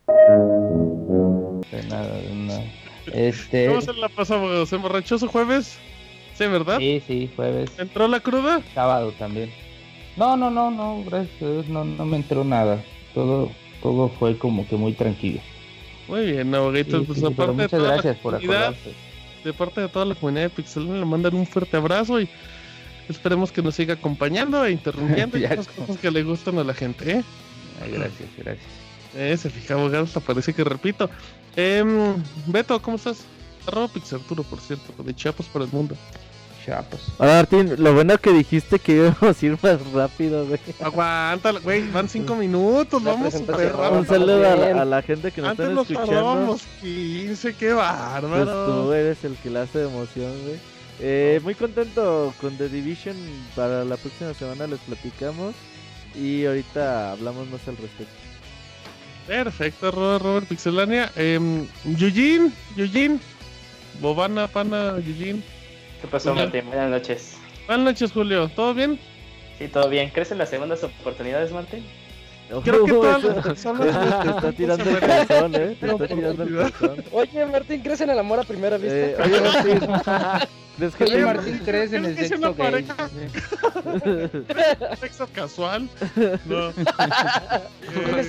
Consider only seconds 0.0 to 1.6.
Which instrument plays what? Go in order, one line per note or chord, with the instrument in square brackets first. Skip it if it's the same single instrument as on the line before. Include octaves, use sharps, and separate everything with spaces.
[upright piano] D#5
[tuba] G#2
E2
F#2